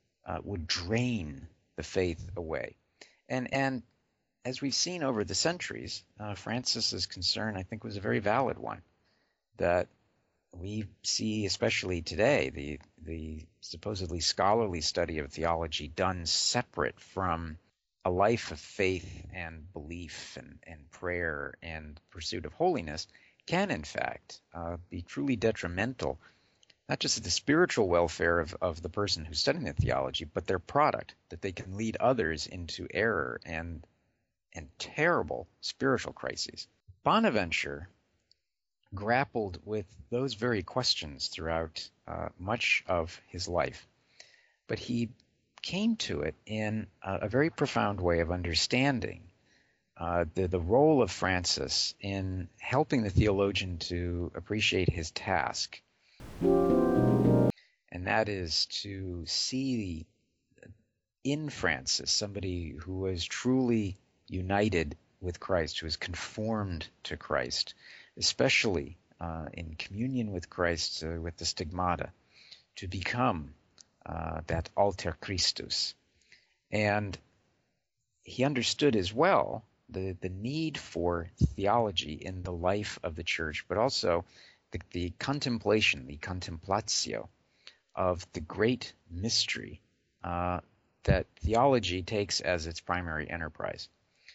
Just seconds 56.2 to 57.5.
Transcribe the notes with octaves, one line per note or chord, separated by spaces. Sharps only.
F3 C#4 F4 G4
B3 E4 C5
B2 G3 D#4
G#3 C4
B2 F#3 A3 C4 D4 A#4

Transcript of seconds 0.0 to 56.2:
uh, would drain the faith away, and and as we've seen over the centuries, uh, Francis's concern, I think, was a very valid one. That we see, especially today, the the supposedly scholarly study of theology done separate from a life of faith and belief and, and prayer and pursuit of holiness can, in fact, uh, be truly detrimental, not just to the spiritual welfare of, of the person who's studying the theology, but their product, that they can lead others into error and and terrible spiritual crises. Bonaventure grappled with those very questions throughout uh, much of his life, but he came to it in a, a very profound way of understanding uh, the, the role of Francis in helping the theologian to appreciate his task,